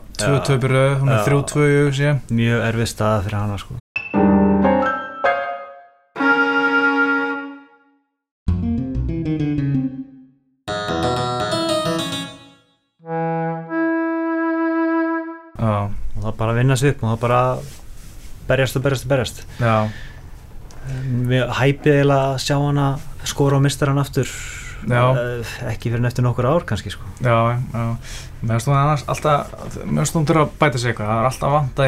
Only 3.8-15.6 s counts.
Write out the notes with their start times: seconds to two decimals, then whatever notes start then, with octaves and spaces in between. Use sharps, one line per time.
3.96 E7
4.14 E2 G#2 D#3 G3 D4
4.63 C4 D4 C5 C#5 G#5 A#5
4.82 E6 G6
5.24 C#5 F5 D#6 G6 G#6 C7
6.16 C#4 A#4
8.48 F2
8.62 A#3
8.78 C3
8.95 B1
9.09 E3
9.25 D#3
9.40 D3
9.58 C#3
9.74 C4
10.68 G#2
10.89 E2
11.03 B2
11.17 B2
11.40 G#2
11.52 E4
11.69 D#4
11.86 E3
11.99 C#4
12.12 C#4
13.02 E3
13.69 E4